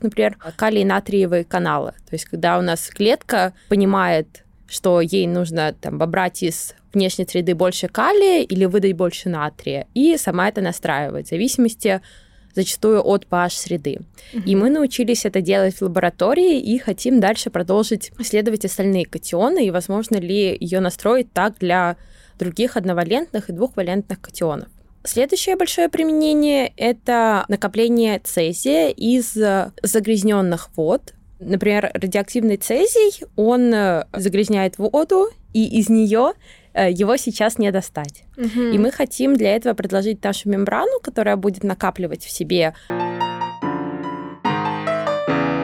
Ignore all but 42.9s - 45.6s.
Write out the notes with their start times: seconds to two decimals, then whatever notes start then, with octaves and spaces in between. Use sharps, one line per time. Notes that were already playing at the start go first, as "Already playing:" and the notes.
Already playing: A#2 F3
43.00 A5
43.20 A#5
43.41 A#5
43.62 F#2 D3 F3 B5
44.03 B5
44.45 G#2 D#3 A#5
44.65 A5
44.87 E5
45.07 D5
45.27 E2 C#3 E3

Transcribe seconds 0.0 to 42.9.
например, калий-натриевые каналы. То есть, когда у нас клетка понимает, что ей нужно там, побрать из внешней среды больше калия или выдать больше натрия, и сама это настраивает в зависимости зачастую от pH среды. Угу. И мы научились это делать в лаборатории и хотим дальше продолжить исследовать остальные катионы и возможно ли ее настроить так для других одновалентных и двухвалентных катионов. Следующее большое применение– это накопление цезия из загрязненных вод. Например, радиоактивный цезий, он загрязняет воду, и из нее Э, его сейчас не достать. Угу. И мы хотим для этого предложить нашу мембрану, которая будет накапливать в себе